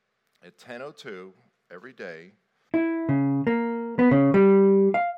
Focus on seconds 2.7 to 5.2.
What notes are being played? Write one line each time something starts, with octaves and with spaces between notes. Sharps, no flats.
E4
C#3
A#3
B3
C#3
G3
F5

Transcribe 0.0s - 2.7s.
At 10:02 every day,